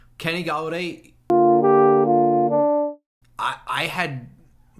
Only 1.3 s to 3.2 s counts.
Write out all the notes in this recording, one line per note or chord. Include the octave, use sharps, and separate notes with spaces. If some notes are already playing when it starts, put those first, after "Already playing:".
Already playing: D3 A#3 F4
G4
F4
D4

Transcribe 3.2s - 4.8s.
I, I had,